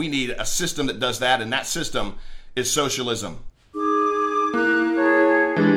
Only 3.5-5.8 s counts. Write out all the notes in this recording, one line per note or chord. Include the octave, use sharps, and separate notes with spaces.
D#4 G#4 D6
A#3 E4 A#5 F#6
G#4 C#5 A5
E3 G#3 D4 G4